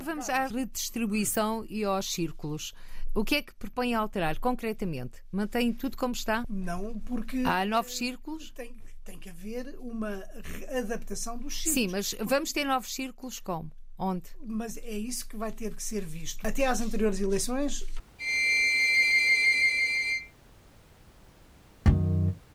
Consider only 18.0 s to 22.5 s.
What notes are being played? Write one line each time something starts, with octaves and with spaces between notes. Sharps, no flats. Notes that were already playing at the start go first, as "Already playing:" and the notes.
C7 D7
F#2 D#3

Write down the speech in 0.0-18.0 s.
Vamos à redistribuição e aos círculos. O que é que propõe alterar concretamente? Mantém tudo como está? Não, porque Há novos círculos? tem, tem que haver uma adaptação dos círculos. Sim, mas vamos ter novos círculos como? Onde? Mas é isso que vai ter que ser visto. Até às anteriores eleições,